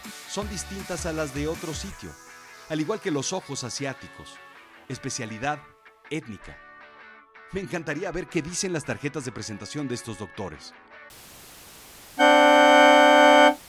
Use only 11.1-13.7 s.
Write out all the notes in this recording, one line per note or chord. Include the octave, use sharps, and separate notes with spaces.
C4 D4 F#5 G6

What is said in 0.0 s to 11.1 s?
son distintas a las de otro sitio, al igual que los ojos asiáticos, especialidad étnica. Me encantaría ver qué dicen las tarjetas de presentación de estos doctores.